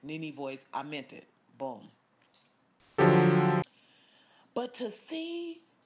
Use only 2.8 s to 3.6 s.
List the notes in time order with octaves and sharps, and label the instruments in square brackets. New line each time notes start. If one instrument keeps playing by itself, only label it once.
[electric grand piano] D3 F3 F#3 G4 A4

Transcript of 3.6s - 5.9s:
But to see